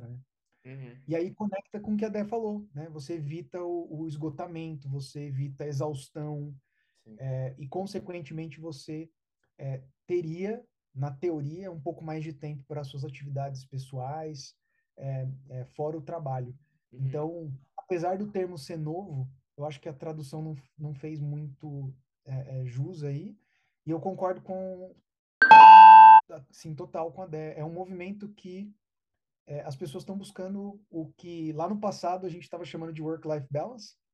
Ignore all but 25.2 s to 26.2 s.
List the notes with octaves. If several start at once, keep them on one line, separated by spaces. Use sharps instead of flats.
G6
A5
B5